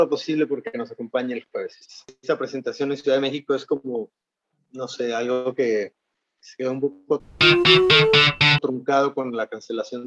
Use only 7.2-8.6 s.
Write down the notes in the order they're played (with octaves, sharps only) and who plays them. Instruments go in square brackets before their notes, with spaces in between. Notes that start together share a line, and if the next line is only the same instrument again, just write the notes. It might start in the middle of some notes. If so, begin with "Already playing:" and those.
[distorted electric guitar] D#3 [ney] F4
[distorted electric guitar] E3 [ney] F#4
[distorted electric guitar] D#3 [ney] A#4
[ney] A4
[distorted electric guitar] D3
D3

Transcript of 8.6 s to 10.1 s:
truncado con la cancelación